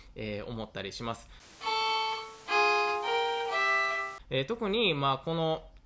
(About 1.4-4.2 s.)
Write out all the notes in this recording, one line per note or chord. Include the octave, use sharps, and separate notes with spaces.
A4 C#6
F4 G#4
A#4 G5
G4 E5